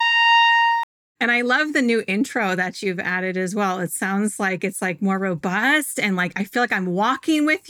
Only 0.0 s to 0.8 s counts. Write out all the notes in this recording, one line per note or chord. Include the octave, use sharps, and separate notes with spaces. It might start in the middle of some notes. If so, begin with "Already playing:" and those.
Already playing: A#5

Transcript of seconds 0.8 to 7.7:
And I love the new intro that you've added as well. It sounds like it's like more robust and like I feel like I'm walking with